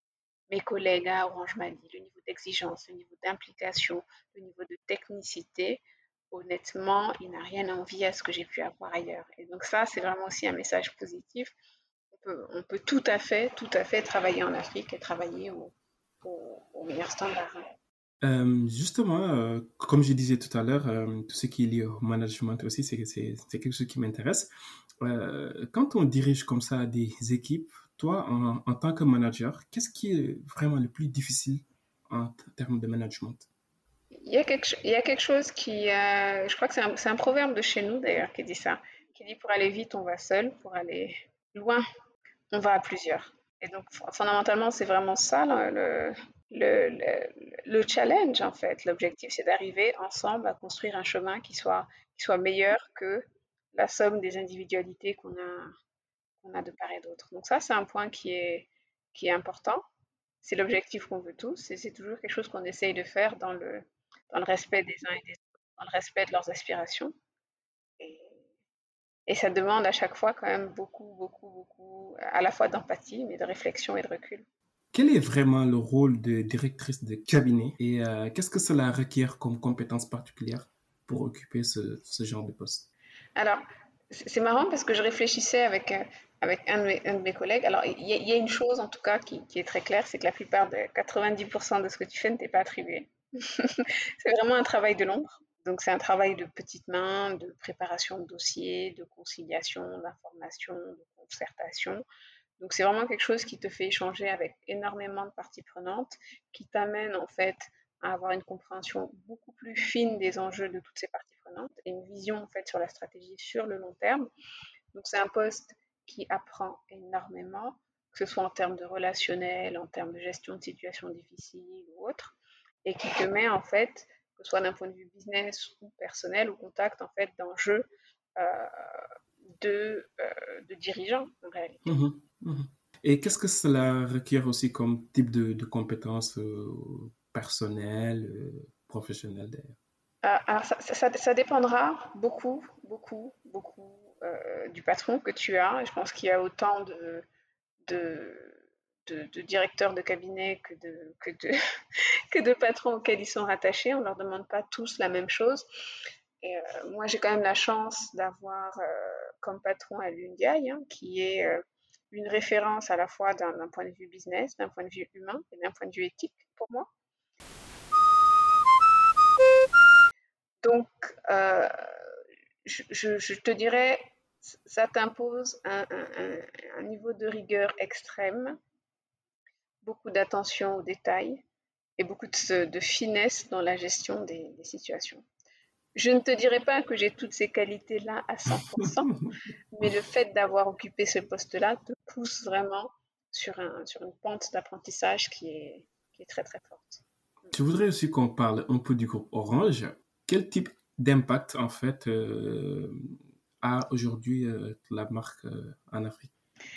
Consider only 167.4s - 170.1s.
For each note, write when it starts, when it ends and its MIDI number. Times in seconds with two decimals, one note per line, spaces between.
167.92 168.63 87
168.65 168.78 84
168.80 169.11 88
169.17 169.36 87
169.39 169.64 72
169.73 170.05 89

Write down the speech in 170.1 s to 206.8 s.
Donc, je, te dirais, ça t'impose un, niveau de rigueur extrême, beaucoup d'attention aux détails et beaucoup de, finesse dans la gestion des, situations. Je ne te dirais pas que j'ai toutes ces qualités-là à 100%, mais le fait d'avoir occupé ce poste-là te pousse vraiment sur, une pente d'apprentissage qui est, qui est très très forte. Je voudrais aussi qu'on parle un peu du groupe Orange. Quel type d'impact en fait euh, a aujourd'hui euh, la marque euh, en Afrique?